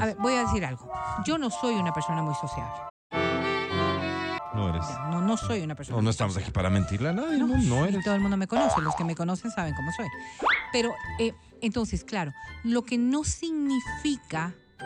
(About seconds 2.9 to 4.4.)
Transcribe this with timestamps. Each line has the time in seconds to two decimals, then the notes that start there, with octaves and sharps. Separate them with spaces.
3.12 F2 C3 E3 G4 A4
3.42 G4 A4
3.71 F#2 C#3 E3 F4 G4
4.00 E4 F#4